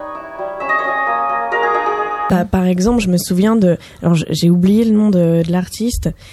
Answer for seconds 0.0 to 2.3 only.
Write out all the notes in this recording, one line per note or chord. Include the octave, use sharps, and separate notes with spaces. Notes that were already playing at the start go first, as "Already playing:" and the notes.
Already playing: G3 D#4 B4 C#5
E4
G3
C#4 E5
D#5
C#5
C#4 D#5
A#3
A#3
G#3 A#4
G#4
D#4 G#4
G#4
G#3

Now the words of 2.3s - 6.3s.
Par, par exemple, je me souviens de. Alors, j'ai oublié le nom de, de l'artiste,